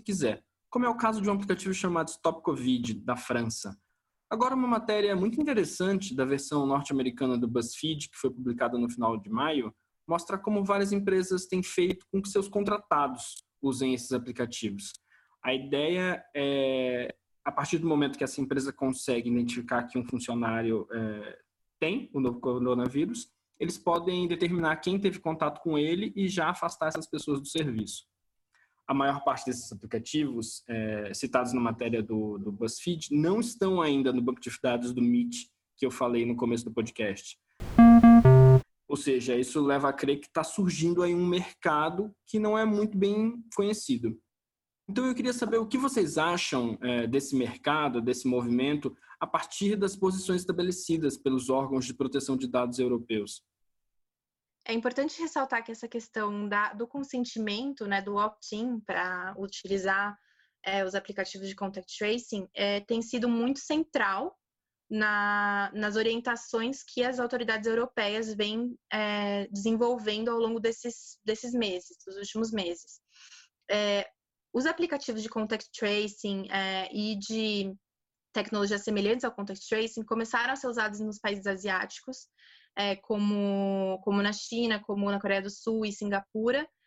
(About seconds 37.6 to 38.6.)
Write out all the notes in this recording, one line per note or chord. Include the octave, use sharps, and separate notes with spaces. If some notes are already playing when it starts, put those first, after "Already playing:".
A#3
A#3
C3